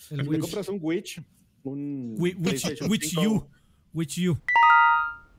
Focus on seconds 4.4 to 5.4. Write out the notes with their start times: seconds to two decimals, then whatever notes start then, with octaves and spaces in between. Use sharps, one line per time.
4.48 B6
4.56 A#5
4.63 D#6
4.70 F6